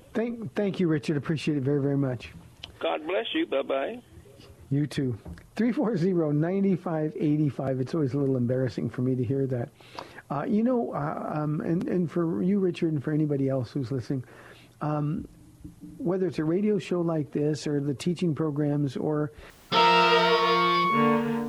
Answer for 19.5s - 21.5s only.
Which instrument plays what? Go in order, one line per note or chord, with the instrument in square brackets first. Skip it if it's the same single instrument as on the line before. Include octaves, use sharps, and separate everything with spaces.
[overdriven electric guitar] F3 [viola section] A#4 E5 [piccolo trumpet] E6
[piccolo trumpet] C#6
[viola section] D3 A#3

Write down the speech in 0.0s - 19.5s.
Thank, thank you, Richard. Appreciate it very, very much. God bless you. Bye bye. You too. 340-9585. It's always a little embarrassing for me to hear that. Uh, you know, uh, um, and, and for you, Richard, and for anybody else who's listening, um, whether it's a radio show like this or the teaching programs or